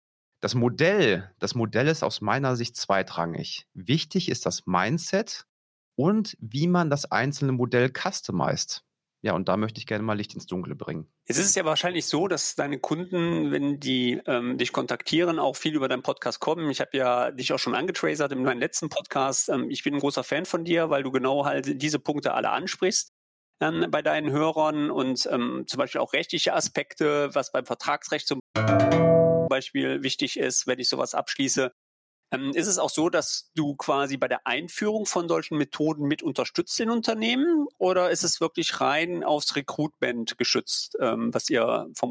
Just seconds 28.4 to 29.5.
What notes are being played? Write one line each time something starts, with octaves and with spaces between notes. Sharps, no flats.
A2
G2
B2
E3